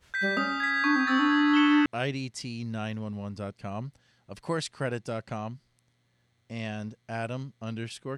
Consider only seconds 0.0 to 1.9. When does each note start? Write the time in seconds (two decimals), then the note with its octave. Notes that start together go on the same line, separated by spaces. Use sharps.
0.14 G6 B6
0.21 G3
0.37 C#4 D#6
0.60 G#6 B6
0.84 D4 C#6
0.96 C4
1.07 C4 E6 A6
1.19 D4
1.30 G#6
1.54 C#7 E7 G7